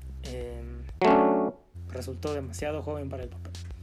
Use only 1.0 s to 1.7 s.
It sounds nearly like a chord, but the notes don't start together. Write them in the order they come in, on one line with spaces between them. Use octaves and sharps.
F#3 A3 C#4 D4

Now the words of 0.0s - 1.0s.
em,